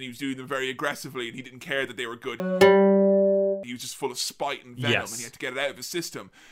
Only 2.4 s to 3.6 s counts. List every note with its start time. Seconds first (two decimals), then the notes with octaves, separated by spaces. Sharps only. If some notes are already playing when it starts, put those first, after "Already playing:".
Already playing: F#3
2.61 G3